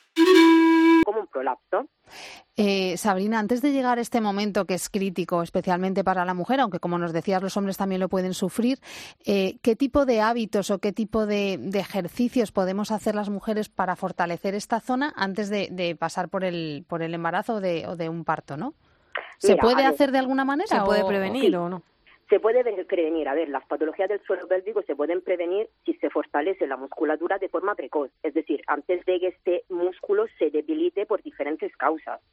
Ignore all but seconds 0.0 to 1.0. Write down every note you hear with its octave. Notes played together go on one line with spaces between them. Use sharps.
E4
F#4
E4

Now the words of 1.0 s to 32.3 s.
como un prolapso. Eh, Sabrina, antes de llegar a este momento que es crítico, especialmente para la mujer, aunque como nos decías, los hombres también lo pueden sufrir, eh, ¿qué tipo de hábitos o qué tipo de, de ejercicios podemos hacer las mujeres para fortalecer esta zona antes de, de pasar por el, por el embarazo o de, o de un parto, ¿no? ¿Se Mira, puede hacer de alguna manera? ¿Se puede o- prevenir sí. o no? Se puede ve- prevenir, a ver, las patologías del suelo pélvico se pueden prevenir si se fortalece la musculatura de forma precoz, es decir, antes de que este músculo se debilite por diferentes causas.